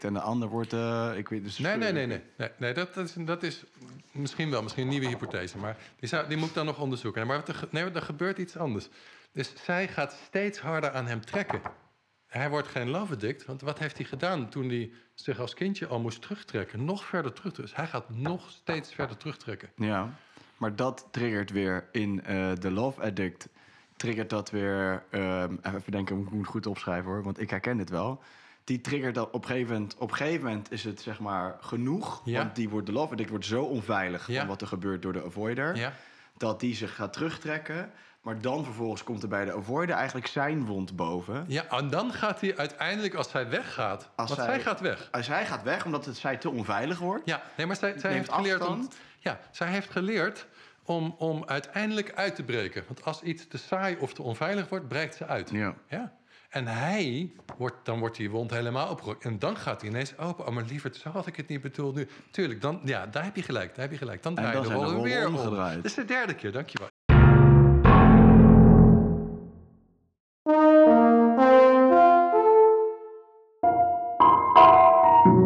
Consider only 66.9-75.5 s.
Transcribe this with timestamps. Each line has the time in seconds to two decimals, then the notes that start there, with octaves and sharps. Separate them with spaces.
67.09 C#2 A#2
67.84 E1 F2 A3
70.47 D#4
70.87 A#3
71.38 C4
71.90 F4
72.33 A4
73.63 F5
74.20 C6
74.56 E5 F#5 C6
75.03 A#5
75.25 F#3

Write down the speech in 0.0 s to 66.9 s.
en de ander wordt... eh ik weet dus Nee, nee, nee, nee. nee, nee dat, dat, is, dat is misschien wel, misschien een nieuwe hypothese. Maar die, zou, die moet ik dan nog onderzoeken. Maar er, nee, er gebeurt iets anders. Dus zij gaat steeds harder aan hem trekken. Hij wordt geen love addict. Want wat heeft hij gedaan toen hij zich als kindje al moest terugtrekken? Nog verder terug. Dus hij gaat nog steeds verder terugtrekken. Ja, maar dat triggert weer in eh, de Love Addict. Triggert dat weer. ehm, even denken, ik moet het goed opschrijven hoor, want ik herken dit wel. Die triggert dat op een gegeven moment. Op een gegeven moment is het zeg maar genoeg. Ja. Want die wordt, de Love Addict wordt zo onveilig Ja. van wat er gebeurt door de avoider. Ja. Dat die zich gaat terugtrekken. Maar dan vervolgens komt er bij de avoider eigenlijk zijn wond boven. Ja, en dan gaat hij uiteindelijk, als zij weggaat... Als want zij- zij gaat weg. Als hij gaat weg omdat het zij te onveilig wordt. Ja, nee, maar zij, zij heeft geleerd om, ja, zij heeft geleerd om, om uiteindelijk uit te breken. Want als iets te saai of te onveilig wordt, breekt ze uit. Ja. Ja? En hij, wordt, dan wordt die wond helemaal opgerokt. En dan gaat hij ineens open. Oh, maar lieverd, zo had ik het niet bedoeld nu. Tuurlijk, dan, ja, daar heb je gelijk. Daar heb je gelijk. Dan draai je de rollen weer om. omgedraaid. Dit is de derde keer, dankjewel.